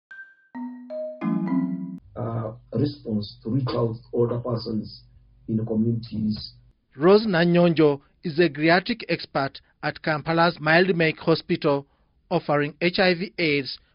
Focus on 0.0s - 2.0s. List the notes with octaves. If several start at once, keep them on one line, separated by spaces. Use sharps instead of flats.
G6
B3
D#5
E3 F#3 G3 A3 C#4 E4
F3 F#3 C4 C#4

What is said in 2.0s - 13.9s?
uh, response to reach out to older persons in the communities. Rose Nanyonjo is a geriatric expert at Kampala's Mildmay Hospital offering HIV/AIDS,